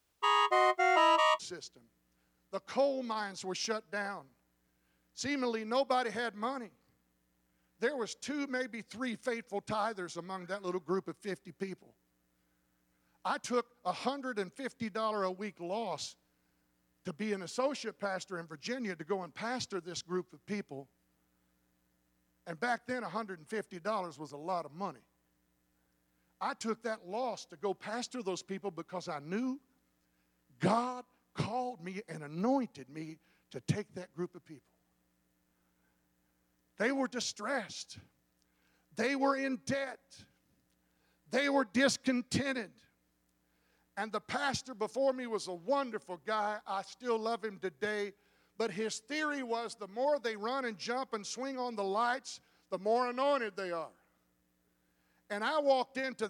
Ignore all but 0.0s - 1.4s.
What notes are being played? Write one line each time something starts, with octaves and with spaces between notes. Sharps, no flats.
G#4 A#5 B5 C#6
F#4 D#5 C6
F#4 F5
E4 D#5 E5 A#5 B5
D#5 A#5 B5 C#6 D6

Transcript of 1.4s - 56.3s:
system. The coal mines were shut down. Seemingly nobody had money. There was two, maybe three faithful tithers among that little group of 50 people. I took a $150 a week loss to be an associate pastor in Virginia to go and pastor this group of people. And back then, $150 was a lot of money. I took that loss to go pastor those people because I knew God called me and anointed me to take that group of people. They were distressed, they were in debt, they were discontented. And the pastor before me was a wonderful guy. I still love him today. But his theory was the more they run and jump and swing on the lights, the more anointed they are. And I walked into